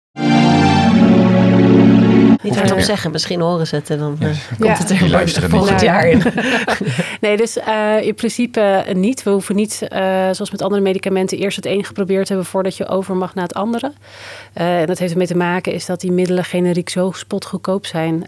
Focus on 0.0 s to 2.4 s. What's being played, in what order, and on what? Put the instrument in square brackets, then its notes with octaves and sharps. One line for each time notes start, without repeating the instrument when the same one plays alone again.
[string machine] D3 F3 A#3 D4 F5 G5
F#2 D3 G3 A#3 G5 A5
A#2 F#3 A3 C#4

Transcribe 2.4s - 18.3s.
Niet Hoeft hardop zeggen, misschien horen ze het en dan eh, Ja. komt het er luisteren volgend niet. jaar in. Nee, dus eh, in principe eh, niet. We hoeven niet, eh, zoals met andere medicamenten, eerst het een geprobeerd te hebben voordat je over mag naar het andere. Eh, en dat heeft ermee te maken is dat die middelen generiek zo spotgoedkoop zijn,